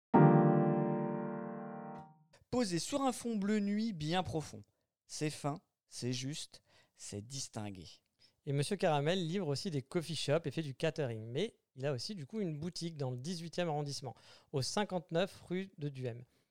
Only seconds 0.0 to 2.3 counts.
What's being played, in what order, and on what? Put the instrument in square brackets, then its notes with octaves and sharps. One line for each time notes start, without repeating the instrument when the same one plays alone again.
[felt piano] D3 D#3 F3 G3 A#3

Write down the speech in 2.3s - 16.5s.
posée sur un fond bleu nuit bien profond. C'est fin, c'est juste, c'est distingué. Et Monsieur Caramel livre aussi des coffee shops et fait du catering. Mais il a aussi du coup une boutique dans le 18e arrondissement, au 59 rue de Duhem.